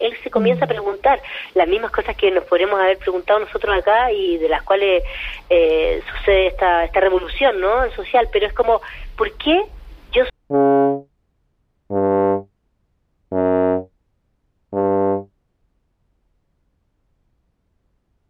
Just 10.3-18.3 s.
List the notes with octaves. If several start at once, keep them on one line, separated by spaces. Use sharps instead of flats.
C#3
G2
F#2
G2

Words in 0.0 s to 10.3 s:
él se comienza a mm. preguntar las mismas cosas que nos podríamos haber preguntado nosotros acá y de las cuales eh, sucede esta, esta revolución ¿no? social. Pero es como, ¿por qué yo